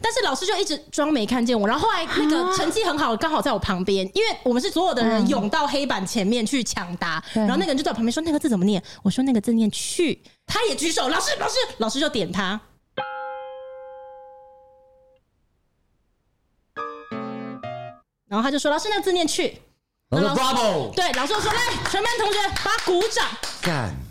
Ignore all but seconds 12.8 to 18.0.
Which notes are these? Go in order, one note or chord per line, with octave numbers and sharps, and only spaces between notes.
C5 G#5 E6 F6
D4 A#4 C5 D6 D#6 G#6
C3 F#3 A3 C4
B2 D#5 F5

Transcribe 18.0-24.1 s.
然后他就说：“老师，那个字念去。” 老师，Bravo！对，老师就说：“来，全班同学，把他鼓掌。”干。